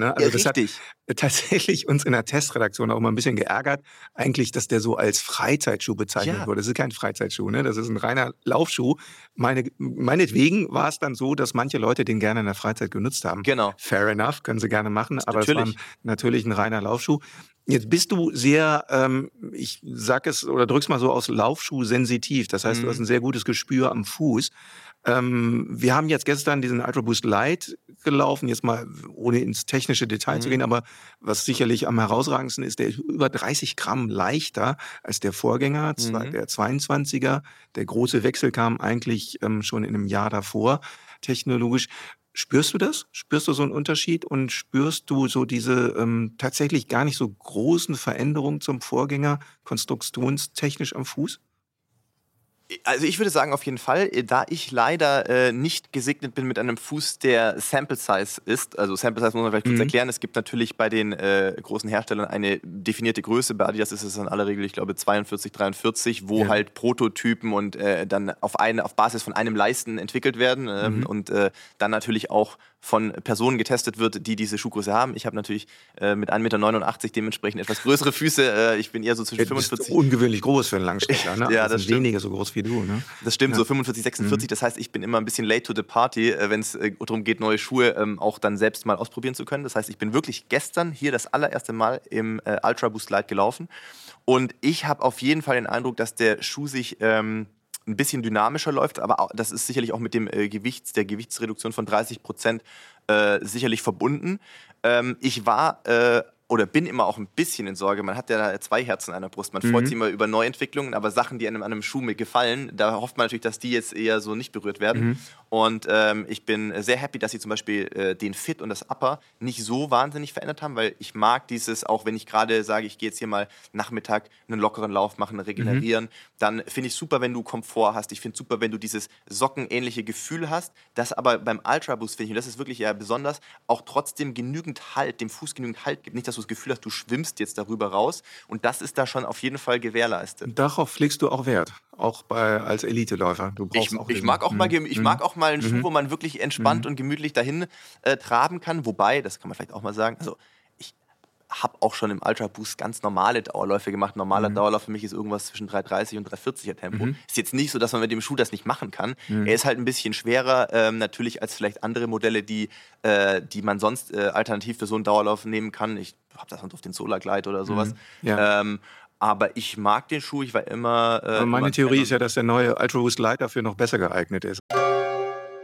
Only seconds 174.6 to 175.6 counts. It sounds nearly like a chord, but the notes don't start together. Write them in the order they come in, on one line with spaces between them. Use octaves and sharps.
F5 G4 C#5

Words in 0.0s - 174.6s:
Ne? Also ja, das richtig. hat tatsächlich uns in der Testredaktion auch mal ein bisschen geärgert, eigentlich, dass der so als Freizeitschuh bezeichnet ja. wurde. Das ist kein Freizeitschuh, ne? das ist ein reiner Laufschuh. Meine, meinetwegen war es dann so, dass manche Leute den gerne in der Freizeit genutzt haben. Genau. Fair enough, können sie gerne machen, aber natürlich. es war natürlich ein reiner Laufschuh. Jetzt bist du sehr, ähm, ich sag es oder drück's mal so aus, Laufschuh sensitiv. Das heißt, mhm. du hast ein sehr gutes Gespür am Fuß. Ähm, wir haben jetzt gestern diesen Ultra Boost Light gelaufen, jetzt mal ohne ins technische Detail mhm. zu gehen, aber was sicherlich am herausragendsten ist, der ist über 30 Gramm leichter als der Vorgänger, mhm. der 22er. Der große Wechsel kam eigentlich ähm, schon in einem Jahr davor technologisch. Spürst du das? Spürst du so einen Unterschied und spürst du so diese ähm, tatsächlich gar nicht so großen Veränderungen zum Vorgänger konstruktionstechnisch am Fuß? Also ich würde sagen auf jeden Fall, äh, da ich leider äh, nicht gesegnet bin mit einem Fuß, der Sample Size ist. Also Sample Size muss man vielleicht kurz mhm. erklären. Es gibt natürlich bei den äh, großen Herstellern eine definierte Größe. Bei Adidas ist es in aller Regel, ich glaube, 42, 43, wo ja. halt Prototypen und äh, dann auf, eine, auf Basis von einem Leisten entwickelt werden ähm, mhm. und äh, dann natürlich auch von Personen getestet wird, die diese Schuhgröße haben. Ich habe natürlich äh, mit 1,89 Meter dementsprechend etwas größere Füße. ich bin eher so zwischen ja, 45. ungewöhnlich groß für einen Langstreckler, ne? ja, also das weniger so groß wie du, ne? Das stimmt, ja. so 45, 46. Mhm. Das heißt, ich bin immer ein bisschen late to the party, äh, wenn es äh, darum geht, neue Schuhe ähm, auch dann selbst mal ausprobieren zu können. Das heißt, ich bin wirklich gestern hier das allererste Mal im äh, Ultra Boost Light gelaufen. Und ich habe auf jeden Fall den Eindruck, dass der Schuh sich ähm, ein bisschen dynamischer läuft, aber auch, das ist sicherlich auch mit dem äh, Gewichts, der Gewichtsreduktion von 30 Prozent äh, sicherlich verbunden. Ähm, ich war äh, oder bin immer auch ein bisschen in Sorge. Man hat ja zwei Herzen an der Brust. Man mhm. freut sich immer über Neuentwicklungen, aber Sachen, die einem an einem Schuh gefallen, da hofft man natürlich, dass die jetzt eher so nicht berührt werden. Mhm. Und ähm, ich bin sehr happy, dass sie zum Beispiel äh, den Fit und das Upper nicht so wahnsinnig verändert haben, weil ich mag dieses, auch wenn ich gerade sage, ich gehe jetzt hier mal Nachmittag einen lockeren Lauf machen, regenerieren, mhm. dann finde ich super, wenn du Komfort hast. Ich finde super, wenn du dieses sockenähnliche Gefühl hast, das aber beim Ultra Boost finde ich, und das ist wirklich ja besonders, auch trotzdem genügend Halt, dem Fuß genügend Halt gibt. Nicht, dass du das Gefühl hast, du schwimmst jetzt darüber raus. Und das ist da schon auf jeden Fall gewährleistet. Darauf legst du auch Wert, auch bei, als Eliteläufer. Du brauchst ich, auch ich mag auch mal, ich mag auch mal einen Schuh, mhm. wo man wirklich entspannt mhm. und gemütlich dahin äh, traben kann. Wobei, das kann man vielleicht auch mal sagen, also habe auch schon im Ultra Boost ganz normale Dauerläufe gemacht. Normaler mhm. Dauerlauf für mich ist irgendwas zwischen 3,30 und 3,40er Tempo. Mhm. Ist jetzt nicht so, dass man mit dem Schuh das nicht machen kann. Mhm. Er ist halt ein bisschen schwerer, ähm, natürlich als vielleicht andere Modelle, die, äh, die man sonst äh, alternativ für so einen Dauerlauf nehmen kann. Ich habe das auf den Solar Glide oder sowas. Mhm. Ja. Ähm, aber ich mag den Schuh, ich war immer. Äh, Aber meine immer Theorie ist ja, dass der neue Ultra Boost Light dafür noch besser geeignet ist.